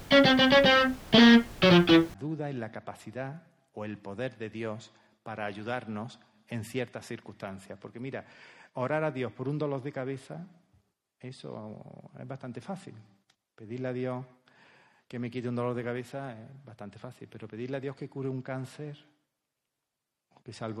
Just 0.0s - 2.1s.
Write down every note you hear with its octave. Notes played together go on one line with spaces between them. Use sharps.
C#4
C4
C4
C#4
C4
A3
A#3
F#3
F3
E3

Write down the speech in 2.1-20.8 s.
duda en la capacidad o el poder de Dios para ayudarnos en ciertas circunstancias. Porque mira, orar a Dios por un dolor de cabeza eso es bastante fácil. Pedirle a Dios que me quite un dolor de cabeza es bastante fácil, pero pedirle a Dios que cure un cáncer, que salve